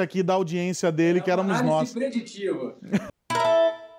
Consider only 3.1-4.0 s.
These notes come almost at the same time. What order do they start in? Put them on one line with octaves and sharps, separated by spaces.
E4 A#4 E5 A4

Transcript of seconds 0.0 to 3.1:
aqui da audiência dele, é que éramos nós. preditiva.